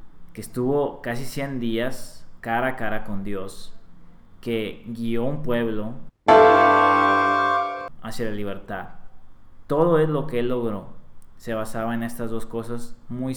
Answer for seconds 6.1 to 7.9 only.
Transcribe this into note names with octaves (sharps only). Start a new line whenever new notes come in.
G2 E4 A4 C5 F5 C#6 D6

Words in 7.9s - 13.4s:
hacia la libertad. Todo es lo que él logró. Se basaba en estas dos cosas muy